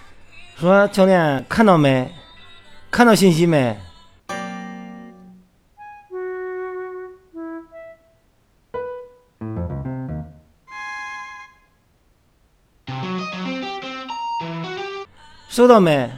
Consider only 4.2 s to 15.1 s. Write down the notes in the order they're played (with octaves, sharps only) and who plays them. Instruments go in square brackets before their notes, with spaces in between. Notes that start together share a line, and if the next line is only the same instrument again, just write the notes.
[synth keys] F#3 [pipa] G3 G4 [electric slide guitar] A#3 C4 [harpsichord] D5
[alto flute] G#5
F#4
E4
E5
[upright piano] B4
[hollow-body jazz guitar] A2
F2
C#2
C3
D#2
[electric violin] G#5 C6
[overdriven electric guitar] C3
F#3
D#5
F#3
C4
G4
C4
A#5
E3
F#4
G4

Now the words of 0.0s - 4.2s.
说教练看到没？看到信息没？